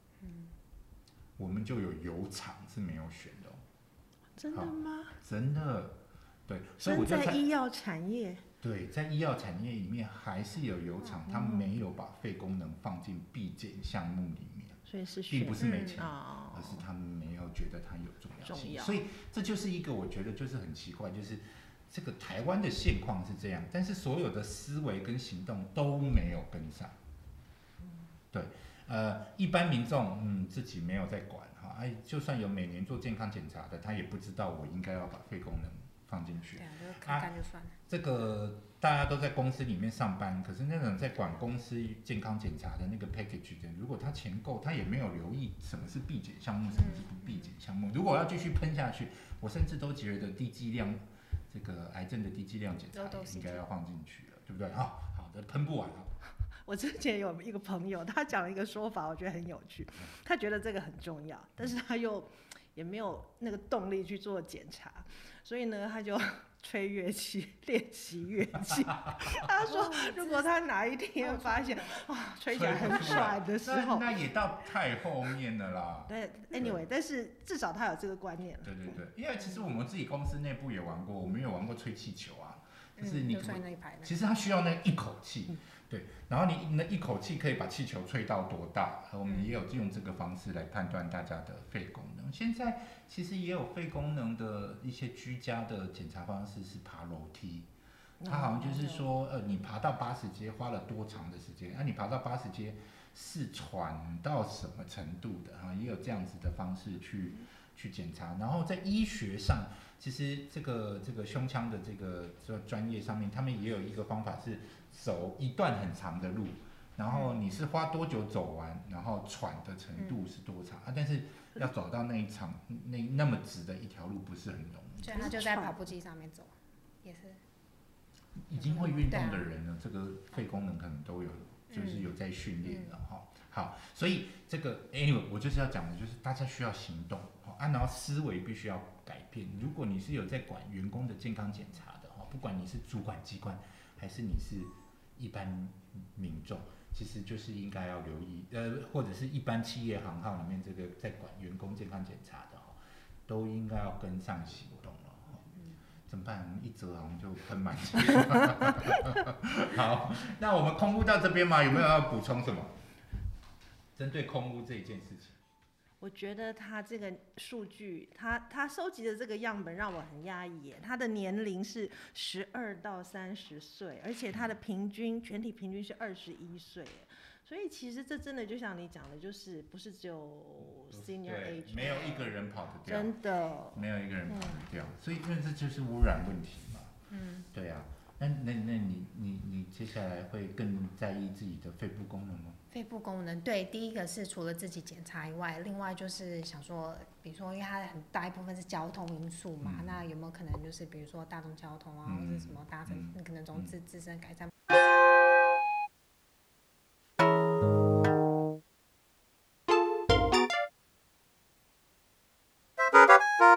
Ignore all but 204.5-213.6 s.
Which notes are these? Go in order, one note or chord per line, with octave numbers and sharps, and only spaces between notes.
F4 G4 C5 G#5
E3 C#4 E4 G#4 A#4
G#2 D#3 G#3 C#5
G3 F#5
F4 G#4 A4 A5
A1 F2 G#2 A#4 F5 C6
B3 F#4 G#4 A#5 A6 D7
D5 F5
C5 E5
C#4 G#4 A#4 B4
G4 B4 C#5 F5
G#5
F4 A#4